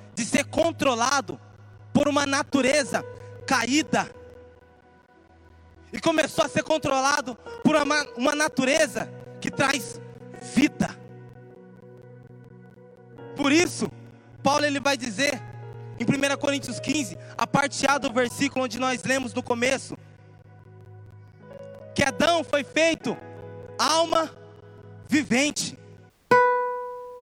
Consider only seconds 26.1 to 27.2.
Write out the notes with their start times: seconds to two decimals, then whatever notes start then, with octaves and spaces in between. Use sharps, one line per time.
26.31 B4